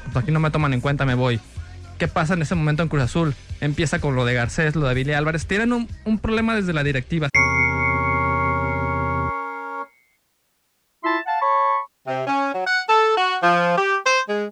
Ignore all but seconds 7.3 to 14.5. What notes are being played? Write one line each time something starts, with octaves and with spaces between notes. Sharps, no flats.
E2 C3 C#4 A#4 C#5 C7 C#7
E4 F4 E5 A5 C6
F5 F#5 A5
C#5 A5 B5 C#6
C3
C#4
F#3
F#5
A4
F#4
F3
G4
C5
G#3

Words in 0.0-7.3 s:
pues aquí no me toman en cuenta, me voy. ¿Qué pasa en ese momento en Cruz Azul? Empieza con lo de Garcés, lo de Billy Álvarez. Tienen un, un problema desde la directiva.